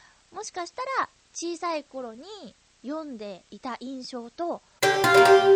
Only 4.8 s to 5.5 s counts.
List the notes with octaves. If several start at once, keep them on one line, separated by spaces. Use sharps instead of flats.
D3 G4
F4
G3 A#3
G4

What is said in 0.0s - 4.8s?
もしかしたら小さい頃に読んでいた印象と